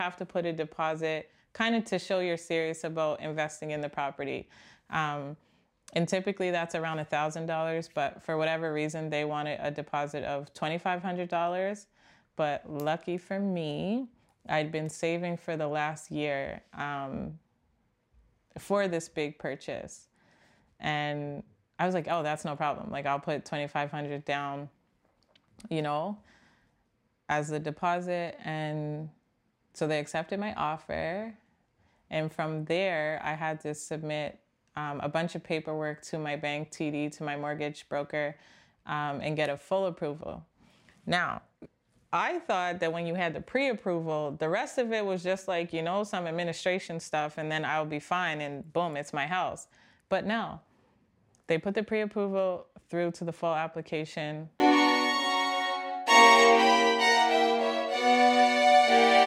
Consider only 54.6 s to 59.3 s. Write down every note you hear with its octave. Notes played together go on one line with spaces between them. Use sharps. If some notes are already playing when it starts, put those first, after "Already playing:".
Already playing: B3 D4 F#4
A#5 C#6
C#4 F#4
A#3 C#4 E4 G4 A#5 C#6
G5 B5
A#3 E4 G4 F#5 A#5
E5 G5
C#5 E5
B3 F#4 D5 F#5
A#3 E4 G4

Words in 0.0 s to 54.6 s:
have to put a deposit kind of to show you're serious about investing in the property. Um, and typically that's around a $1,000, but for whatever reason, they wanted a deposit of $2,500. But lucky for me, I'd been saving for the last year um, for this big purchase. And I was like, oh, that's no problem. Like, I'll put 2500 down, you know, as a deposit. And so they accepted my offer. And from there, I had to submit um, a bunch of paperwork to my bank, TD, to my mortgage broker, um, and get a full approval. Now, I thought that when you had the pre approval, the rest of it was just like, you know, some administration stuff, and then I'll be fine, and boom, it's my house. But no, they put the pre approval through to the full application.